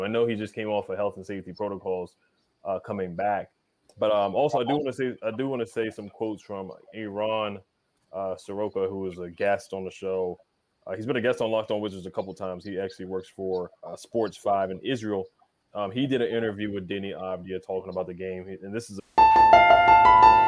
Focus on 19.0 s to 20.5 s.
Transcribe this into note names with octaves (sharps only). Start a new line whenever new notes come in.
A5
A5
F5
F5
A5
B5
A5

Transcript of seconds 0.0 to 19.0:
I know he just came off of health and safety protocols, uh, coming back, but um, also I do want to say I do want to say some quotes from Eran uh, Soroka, who was a guest on the show. Uh, he's been a guest on Locked On Wizards a couple times. He actually works for uh, Sports Five in Israel. Um, he did an interview with Deni Avdija talking about the game, and this is